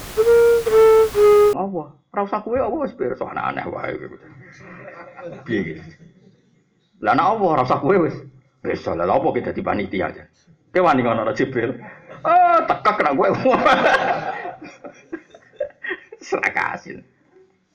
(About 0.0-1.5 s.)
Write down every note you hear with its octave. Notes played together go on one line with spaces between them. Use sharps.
A4
A#4
A#4
A4
G#4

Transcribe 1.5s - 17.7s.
Allah ora usah apa wis pirsa. Aneh wae piye lah nek Allah ora usah kowe bisa lah apa kita di panitia aja? Kowe wani ngono ora Jibril? Ah tekak nek kowe. Serakasin